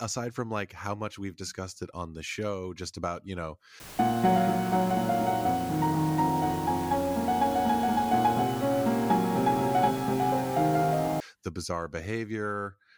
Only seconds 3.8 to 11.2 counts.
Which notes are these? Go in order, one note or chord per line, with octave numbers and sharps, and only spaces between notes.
A#2 F#5
F#3 F#5
F5
F#3
F#3 F#5
F#5
A#2
F5
A#2
F#5
F2 F#5
D#3
A#5
D#3
F2 A#5
F2 F#5
F2 G#5
C#4 G#5
A#3
F#5
C#4 G#5
F#5
A#3 G#5
F#5
A#3
G#5
A#2 F#5
G#5
C3 F#5
C#4
A#3
F#3 G#5
C3
G#5
C3
F#5
C3 G#5
C3
F#5
C4
D#3 F5
F5
D#3
D#5
D#3